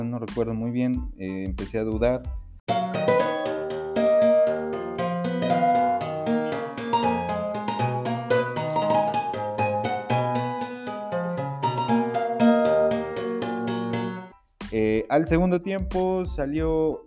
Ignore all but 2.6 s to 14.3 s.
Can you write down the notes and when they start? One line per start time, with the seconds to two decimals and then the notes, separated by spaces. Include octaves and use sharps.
2.68 F#3 F5
2.94 D#3 D#5
3.08 B4
3.19 D#3 C#5
3.45 D#2
3.70 D#2
3.96 A#3 D#5
4.22 A#3
4.47 D#2
4.73 F3
4.98 F3
5.24 B3
5.42 D#5
5.50 D#3 F5
5.75 F#2
6.01 D#3
6.26 A#3
6.52 C#3
6.77 A#3
6.93 A#5
7.03 F2 G#5
7.29 G#3
7.54 G#3
7.68 A#5
7.79 B2 G#5
8.05 A#3 A#5
8.30 B2 B4
8.56 D#3 A#5
8.76 A#5
8.82 G#3
8.90 A#5
8.94 G#5
9.07 F#2
9.14 G#5
9.33 G#2
9.58 G#2 G#5
9.84 G#2 F#5
10.10 B2 G#5
10.35 B3
10.61 B3
10.87 G#3
11.12 F3
11.37 C#3
11.63 B2 A#5
11.78 A#5
11.88 A#3 G#5
12.14 B2 F5
12.40 A#3 D#5
12.65 D#2
12.91 A#3
13.16 F#3
13.42 A#2
13.67 F#3
13.93 F#3